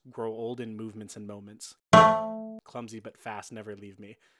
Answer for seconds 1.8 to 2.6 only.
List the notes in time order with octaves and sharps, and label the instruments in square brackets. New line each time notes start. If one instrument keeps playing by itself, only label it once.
[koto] A3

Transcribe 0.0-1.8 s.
Grow old in movements and moments.